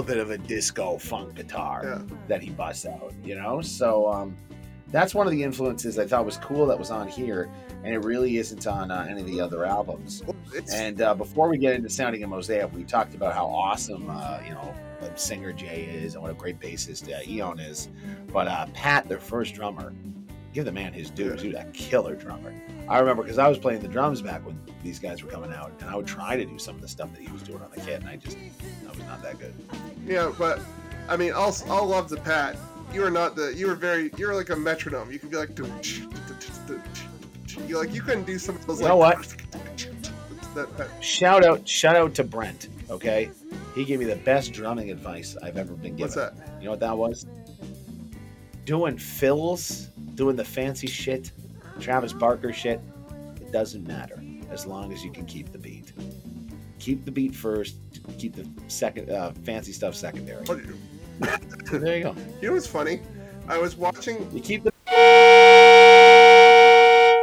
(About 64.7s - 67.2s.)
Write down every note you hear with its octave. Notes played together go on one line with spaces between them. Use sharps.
A#4 F#5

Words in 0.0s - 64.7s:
bit of a disco funk guitar Yeah. that he busts out, you know? So um, that's one of the influences I thought was cool that was on here. And it really isn't on uh, any of the other albums. It's, And uh, before we get into sounding a mosaic, we talked about how awesome, uh, you know, the singer Jay is and what a great bassist uh, Eon is. But uh, Pat, their first drummer, give the man his due. Dude, a killer drummer. I remember because I was playing the drums back when these guys were coming out, and I would try to do some of the stuff that he was doing on the kit, and I just, I was not that good. yeah, but I mean, I'll I'll love the Pat. You are not the. You were very. You were like a metronome. You could be like. You like you couldn't do some of those You like. know what? That, that, Shout out, shout out to Brent. Okay, he gave me the best drumming advice I've ever been given. what's that? You know what that was? Doing fills, doing the fancy shit, Travis Barker shit. It doesn't matter as long as you can keep the beat. Keep the beat first. Keep the second uh, fancy stuff secondary. There you go. You know what's funny? I was watching. You keep the